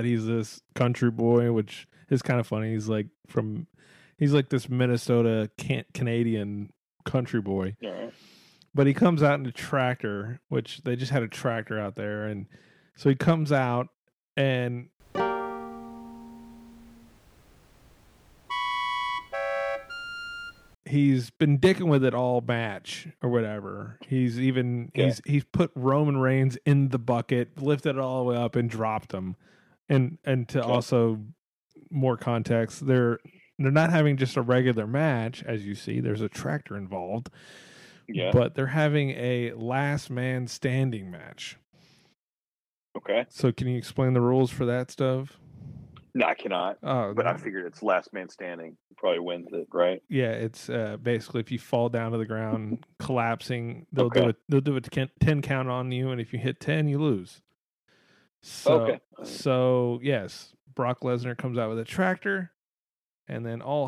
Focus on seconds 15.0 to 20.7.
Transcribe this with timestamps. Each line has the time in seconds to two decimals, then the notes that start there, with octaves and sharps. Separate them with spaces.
15.15 A#3 G4 D5
18.50 B5 C#6
19.33 C#5 E5 G5
19.90 F6